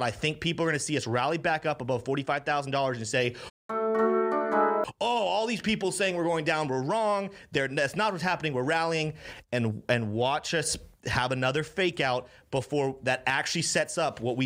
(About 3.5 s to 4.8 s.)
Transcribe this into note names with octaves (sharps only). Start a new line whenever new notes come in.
A3
A3 F#4
D4
G#3 D#4 E4